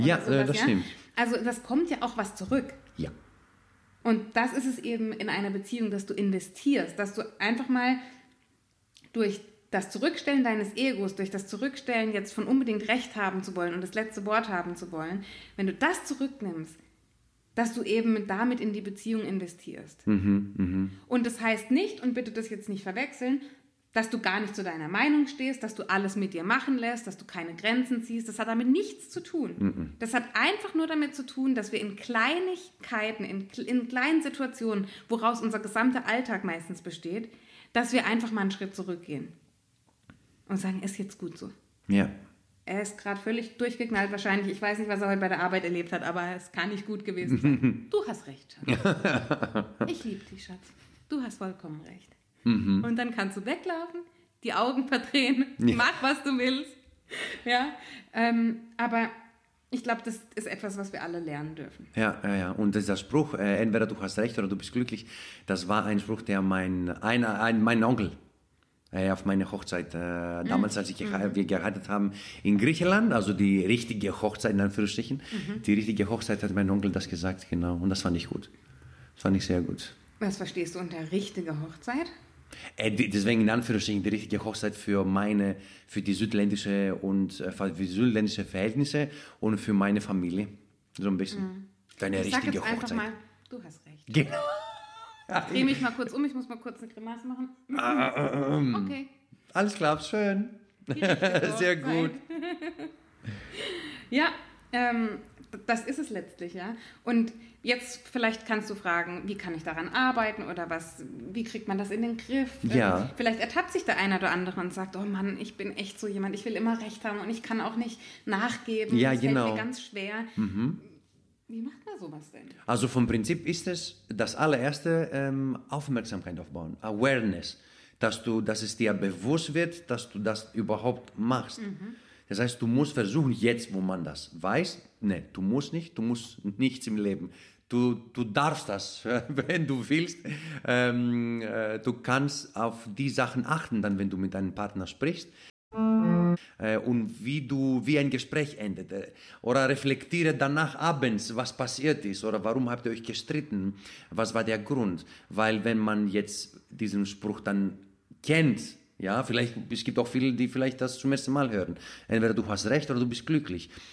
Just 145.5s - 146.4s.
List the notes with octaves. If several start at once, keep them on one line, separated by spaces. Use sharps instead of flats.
A3
F3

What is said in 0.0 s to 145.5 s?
Ja, oder sowas, äh, das stimmt. Also das kommt ja auch was zurück. Ja. Und das ist es eben in einer Beziehung, dass du investierst, dass du einfach mal durch das Zurückstellen deines Egos, durch das Zurückstellen jetzt von unbedingt Recht haben zu wollen und das letzte Wort haben zu wollen, wenn du das zurücknimmst, dass du eben damit in die Beziehung investierst. Und das heißt nicht, und bitte das jetzt nicht verwechseln, dass du gar nicht zu deiner Meinung stehst, dass du alles mit dir machen lässt, dass du keine Grenzen ziehst. Das hat damit nichts zu tun. Das hat einfach nur damit zu tun, dass wir in Kleinigkeiten, in, in kleinen Situationen, woraus unser gesamter Alltag meistens besteht, dass wir einfach mal einen Schritt zurückgehen und sagen, ist jetzt gut so. Ja. Er ist gerade völlig durchgeknallt wahrscheinlich. Ich weiß nicht, was er heute bei der Arbeit erlebt hat, aber es kann nicht gut gewesen sein. du hast recht, Schatz. Ich liebe dich, Schatz. Du hast vollkommen recht. Mhm. Und dann kannst du weglaufen, die Augen verdrehen, ja. mach, was du willst. Ja, ähm, aber ich glaube, das ist etwas, was wir alle lernen dürfen. Ja, ja, ja. Und dieser Spruch, äh, entweder du hast recht oder du bist glücklich, das war ein Spruch, der mein, ein, ein, mein Onkel äh, auf meine Hochzeit, äh, damals, als ich mhm. wir geheiratet haben in Griechenland, also die richtige Hochzeit in Anführungsstrichen, mhm. die richtige Hochzeit hat mein Onkel das gesagt, genau. Und das fand ich gut. Das fand ich sehr gut. Was verstehst du unter richtige Hochzeit? Äh, deswegen in Anführungsstrichen die richtige Hochzeit für meine, für die südländische und äh, für die südländische Verhältnisse und für meine Familie. So ein bisschen. Mhm. Deine ich richtige sag jetzt Hochzeit. Einfach mal, du hast recht. Genau. Ich drehe mich mal kurz um, ich muss mal kurz eine Grimasse machen. Ah, ähm. Okay. Alles klar, schön. Sehr gut. ja, ähm, das ist es letztlich, ja. Und jetzt vielleicht kannst du fragen, wie kann ich daran arbeiten oder was, wie kriegt man das in den Griff? Ja. Vielleicht ertappt sich der eine oder andere und sagt, oh Mann, ich bin echt so jemand, ich will immer recht haben und ich kann auch nicht nachgeben. Ja, das genau. fällt mir ganz schwer. Mhm. Wie macht man sowas denn? Also vom Prinzip ist es das allererste ähm, Aufmerksamkeit aufbauen, Awareness, dass du, dass es dir bewusst wird, dass du das überhaupt machst. Mhm. Das heißt, du musst versuchen, jetzt, wo man das weiß, ne, du musst nicht, du musst nichts im Leben. Du, du darfst das, wenn du willst. Ähm, äh, du kannst auf die Sachen achten, dann, wenn du mit deinem Partner sprichst